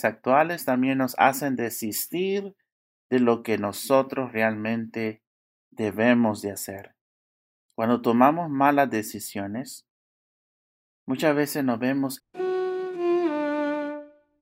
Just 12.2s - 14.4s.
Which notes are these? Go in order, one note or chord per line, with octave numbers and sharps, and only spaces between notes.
F#4
F4
D4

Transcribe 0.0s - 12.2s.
actuales también nos hacen desistir de lo que nosotros realmente debemos de hacer. Cuando tomamos malas decisiones, muchas veces nos vemos